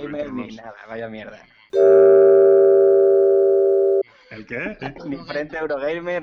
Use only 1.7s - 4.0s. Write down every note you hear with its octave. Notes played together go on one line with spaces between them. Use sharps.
G4 A#4 C#5 E5